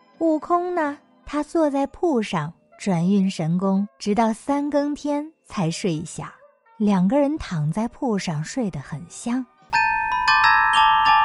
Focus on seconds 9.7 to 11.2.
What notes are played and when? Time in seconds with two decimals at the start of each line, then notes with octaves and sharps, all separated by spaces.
9.73 A5 A#5 G6 A6 D#7
10.12 B5
10.28 A5 C6 D6 G6 A6 D#7
10.44 A5 A#5 E6 G#6 A#6
10.73 A5 D6 F7 G7
11.05 G#5 A5 D6 A6 F7